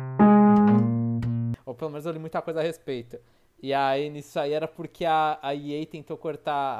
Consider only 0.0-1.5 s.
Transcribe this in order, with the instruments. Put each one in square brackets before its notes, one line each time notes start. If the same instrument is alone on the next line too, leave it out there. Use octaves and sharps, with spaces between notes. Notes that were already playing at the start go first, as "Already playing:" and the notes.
Already playing: [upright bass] C3
[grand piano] G#3
[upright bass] A#2
G#2
A#2
A#2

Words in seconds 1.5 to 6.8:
Ou pelo menos eu li muita coisa a respeito. E aí nisso aí era porque a, a EA tentou cortar.